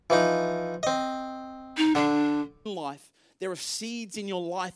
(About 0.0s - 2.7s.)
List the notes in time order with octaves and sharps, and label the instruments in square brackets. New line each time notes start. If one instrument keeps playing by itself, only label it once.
[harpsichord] E3 F3 D#4
C4 D#5
[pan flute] D#4
[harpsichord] D3 [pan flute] D4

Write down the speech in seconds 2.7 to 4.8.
life There are seeds in your life